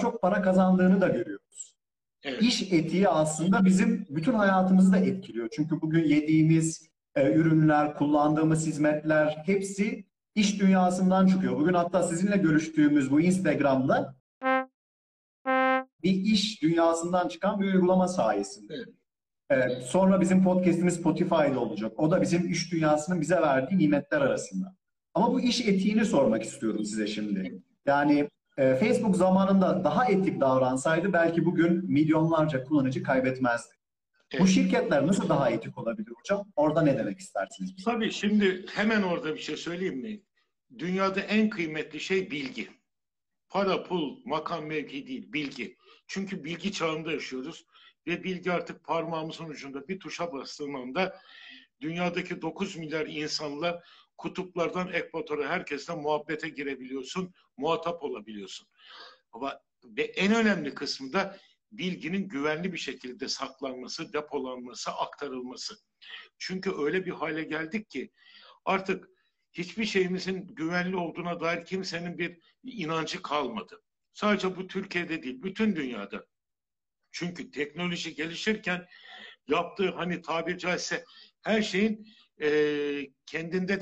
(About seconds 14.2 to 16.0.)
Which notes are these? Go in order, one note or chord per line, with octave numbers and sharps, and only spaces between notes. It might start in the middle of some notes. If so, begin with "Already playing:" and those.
C4
C4